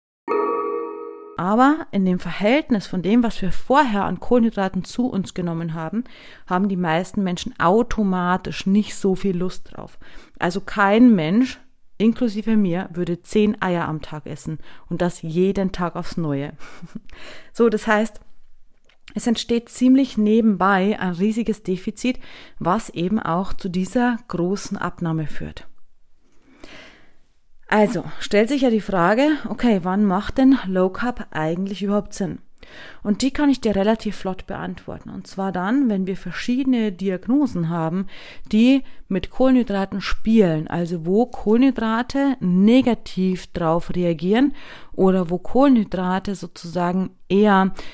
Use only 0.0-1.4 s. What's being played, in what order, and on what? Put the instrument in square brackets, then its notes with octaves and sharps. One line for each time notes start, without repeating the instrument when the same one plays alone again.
[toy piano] E4 G#4 A#4